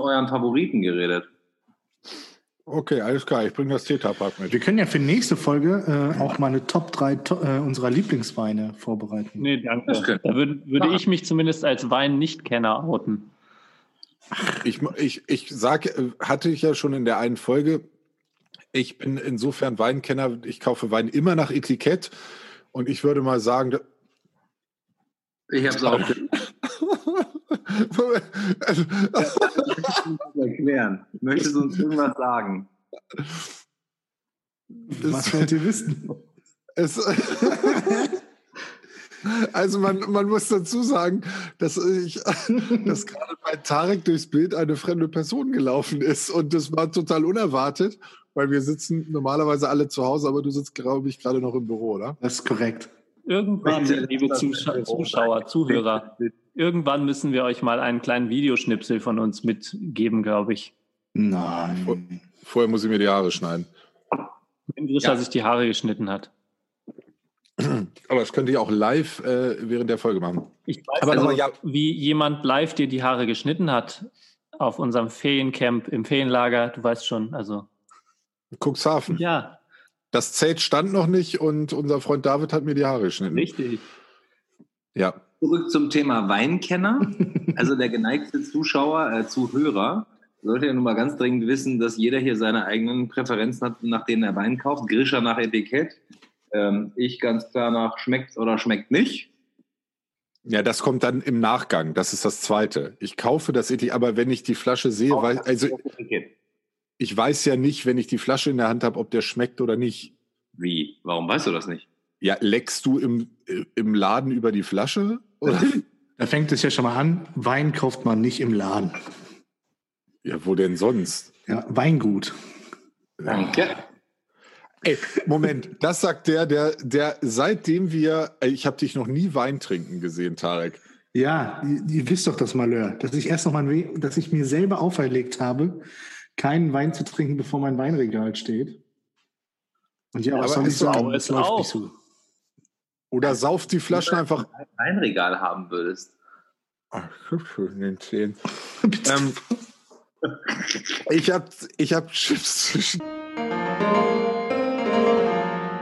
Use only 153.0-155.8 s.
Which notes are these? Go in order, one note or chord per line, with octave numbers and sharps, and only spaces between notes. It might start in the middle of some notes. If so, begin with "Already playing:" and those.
Already playing: D#4
A#3
F3
F#3
G#3
A#3
C4
A#3
G#3
A#3
A#3
F#3
F3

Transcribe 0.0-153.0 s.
euren Favoriten geredet. Okay, alles klar. Ich bringe das Tetrapack mit. Wir können ja für nächste Folge äh, auch mal eine Top 3 to äh, unserer Lieblingsweine vorbereiten. Nee, danke. Da würde, würde Ja. ich mich zumindest als Wein-Nicht-Kenner outen. Ich, ich, ich sage, äh, hatte ich ja schon in der einen Folge, ich bin insofern Weinkenner, ich kaufe Wein immer nach Etikett und ich würde mal sagen, Ich habe es auch erklären. Möchtest du uns irgendwas sagen? Was wollt ihr wissen? es, also man, man muss dazu sagen, dass ich, dass gerade bei Tarek durchs Bild eine fremde Person gelaufen ist und das war total unerwartet, weil wir sitzen normalerweise alle zu Hause, aber du sitzt, glaube ich, gerade noch im Büro, oder? Das ist korrekt. Irgendwann, Bitte, liebe Zuschauer, Zuhörer, irgendwann müssen wir euch mal einen kleinen Videoschnipsel von uns mitgeben, glaube ich. Nein. Vorher muss ich mir die Haare schneiden. Wenn Grisha Ja. sich die Haare geschnitten hat. Aber das könnte ich auch live äh, während der Folge machen. Ich weiß Aber also, nochmal, ja. wie jemand live dir die Haare geschnitten hat auf unserem Feriencamp im Ferienlager. Du weißt schon, also Cuxhaven. ja, Das Zelt stand noch nicht und unser Freund David hat mir die Haare geschnitten. richtig. Ja. Zurück zum Thema Weinkenner. Also der geneigte Zuschauer, äh, Zuhörer, sollte ja nun mal ganz dringend wissen, dass jeder hier seine eigenen Präferenzen hat, nach denen er Wein kauft. Grisha nach Etikett. Ähm, ich ganz klar nach schmeckt oder schmeckt nicht. Ja, das kommt dann im Nachgang. Das ist das Zweite. Ich kaufe das Etikett, aber wenn ich die Flasche sehe, weiß, also ich weiß ja nicht, wenn ich die Flasche in der Hand habe, ob der schmeckt oder nicht. Wie? Warum weißt du das nicht? Ja, leckst du im, äh, im Laden über die Flasche? Oder? Da fängt es ja schon mal an. Wein kauft man nicht im Laden. ja, wo denn sonst? Ja, Weingut. Danke. Ey, Moment, das sagt der, der, der seitdem wir, ich habe dich noch nie Wein trinken gesehen, Tarek. Ja, ihr, ihr wisst doch das Malheur, dass ich erst noch mal, dass ich mir selber auferlegt habe, keinen Wein zu trinken, bevor mein Weinregal steht. Und ja, was Aber soll ich ist so, ist Es läuft auch. nicht so. Oder sauft die Flaschen einfach. Ein Weinregal haben würdest. Ach, schön den Zähnen. ähm, ich habe ich hab Chips zwischen